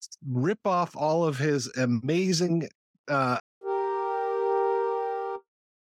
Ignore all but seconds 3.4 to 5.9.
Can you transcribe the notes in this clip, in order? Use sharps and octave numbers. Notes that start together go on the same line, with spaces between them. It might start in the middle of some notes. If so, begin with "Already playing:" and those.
G4 A#4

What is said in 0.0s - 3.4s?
rip off all of his amazing uh,